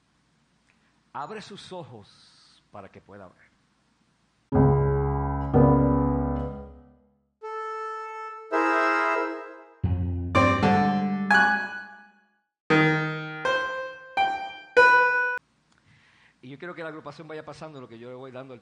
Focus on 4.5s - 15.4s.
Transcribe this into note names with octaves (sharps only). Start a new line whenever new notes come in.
C#2 C#3
C#2 B3 A#4 D5
A4
E4 G#4 A#4 C5 E5 E6
F2
G2 C4 D5
D3 G3 G#3
G#5 F#6
D#3
C5
G5
B4